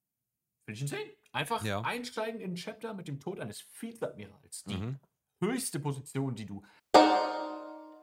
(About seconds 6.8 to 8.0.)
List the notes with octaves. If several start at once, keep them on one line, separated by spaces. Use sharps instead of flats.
D#4 A#4 C5 D5 F#5